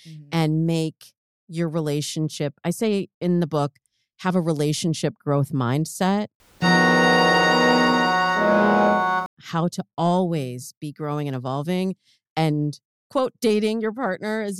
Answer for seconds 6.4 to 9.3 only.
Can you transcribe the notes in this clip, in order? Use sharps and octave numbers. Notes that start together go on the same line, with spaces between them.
E2 D#3 F3 F#3 B3 F#5 A#5
E2 A#2 G#3